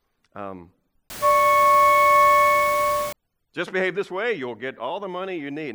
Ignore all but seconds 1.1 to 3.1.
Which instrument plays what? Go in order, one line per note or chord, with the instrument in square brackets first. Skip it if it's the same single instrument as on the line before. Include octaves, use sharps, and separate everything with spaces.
[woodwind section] D5 C#6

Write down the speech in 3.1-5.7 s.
just behave this way, you'll get all the money you need.